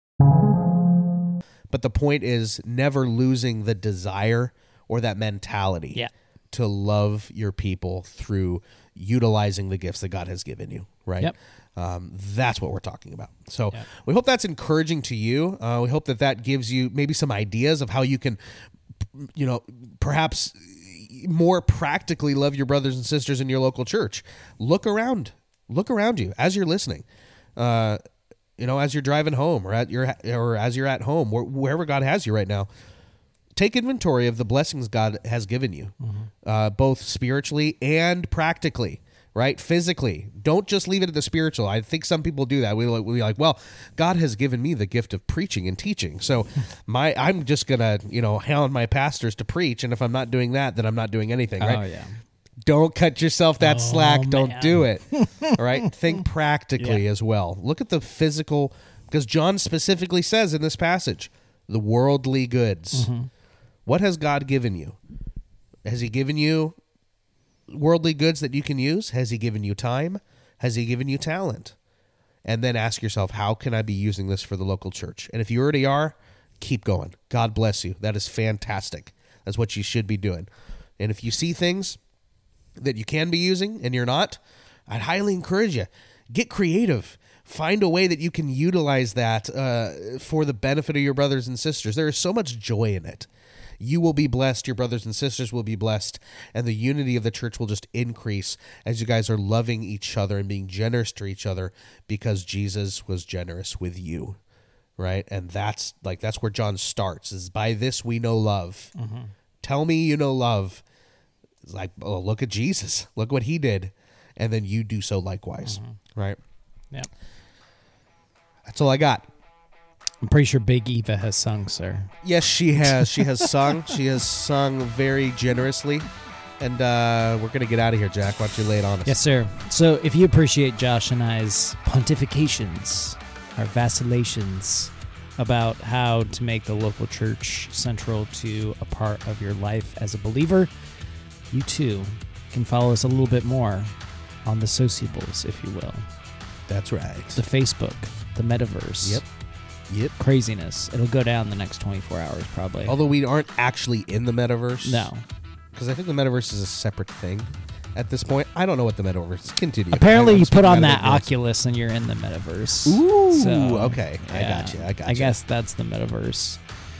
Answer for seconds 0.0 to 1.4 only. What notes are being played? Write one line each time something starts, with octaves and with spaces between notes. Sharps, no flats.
C#3
E3
G#3
F3